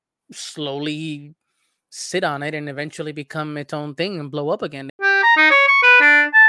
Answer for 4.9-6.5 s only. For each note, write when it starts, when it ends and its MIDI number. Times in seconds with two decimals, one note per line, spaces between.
5.02 5.19 67
5.23 5.32 82
5.37 5.49 63
5.51 5.66 73
5.68 5.80 85
5.83 5.97 71
6.01 6.23 62
6.34 6.46 81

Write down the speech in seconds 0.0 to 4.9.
slowly sit on it and eventually become its own thing and blow up again.